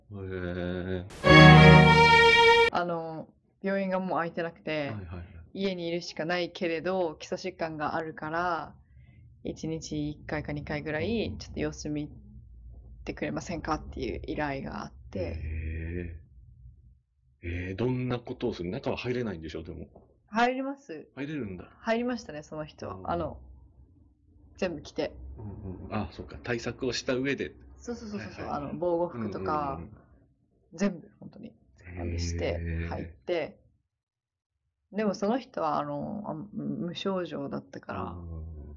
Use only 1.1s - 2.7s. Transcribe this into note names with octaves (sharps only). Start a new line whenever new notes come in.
D#2 D#3 F#3 C#5
A#4
A#4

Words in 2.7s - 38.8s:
あの、病院がもう空いてなくて、はいはいはい。家にいるしかないけれど、基礎疾患があるから、1日1回か2回ぐらい、ちょっと様子見 てくれませんかっていう依頼があって、へえ。えー、どんなことをする？中は入れないんでしょ？でも。入ります入れるんだ。入りましたね、その人は。うんあの、全部着て。うんうん、あ、そうか。対策をした上で。そうそうそうそう、はいはいはいあの、防護服とか、うん全部、本当に。うんうん、して入って、でもその人はあのあ無症状だったから、うん